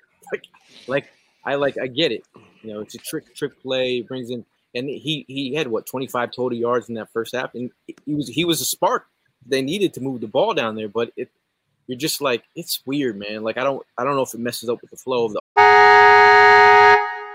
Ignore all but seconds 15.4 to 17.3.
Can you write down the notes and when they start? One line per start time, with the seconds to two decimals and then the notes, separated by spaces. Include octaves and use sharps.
15.57 G#4 F#5 G#5 A#5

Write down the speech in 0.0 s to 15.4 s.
Like, like I like I get it. You know, it's a trick trick play. Brings in and he he had what 25 total yards in that first half, and he was he was a spark they needed to move the ball down there. But it you're just like it's weird, man. Like I don't I don't know if it messes up with the flow of the